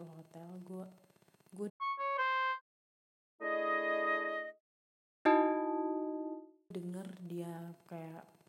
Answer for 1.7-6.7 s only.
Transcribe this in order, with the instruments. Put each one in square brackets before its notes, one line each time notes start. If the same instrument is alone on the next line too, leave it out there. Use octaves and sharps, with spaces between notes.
[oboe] C#6
C#5
C5
[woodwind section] A3 D4 E4 G#4 D#5
[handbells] D#4 E4 F#4 D#5 A5 D#6